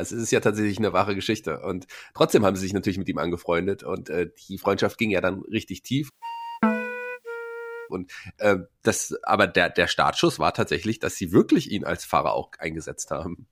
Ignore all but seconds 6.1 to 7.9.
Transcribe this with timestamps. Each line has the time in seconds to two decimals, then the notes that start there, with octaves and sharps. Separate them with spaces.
6.22 A#5
6.63 A3 B4
7.25 A#4